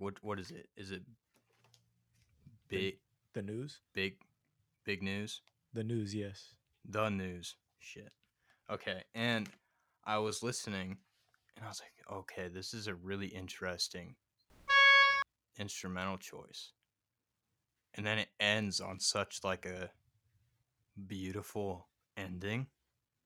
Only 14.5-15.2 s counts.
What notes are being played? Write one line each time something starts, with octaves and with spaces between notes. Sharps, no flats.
C#5